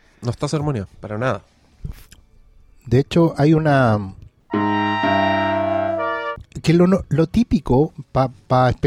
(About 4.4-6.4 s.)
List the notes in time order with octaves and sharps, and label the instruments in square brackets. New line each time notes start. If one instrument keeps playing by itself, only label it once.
[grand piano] G#2 [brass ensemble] E5 G5 A#5
[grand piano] G2 [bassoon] E4
[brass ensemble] A#4 D5